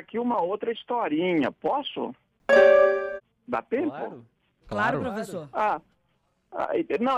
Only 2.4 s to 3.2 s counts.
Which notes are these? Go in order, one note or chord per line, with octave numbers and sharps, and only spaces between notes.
G4 C#5 D5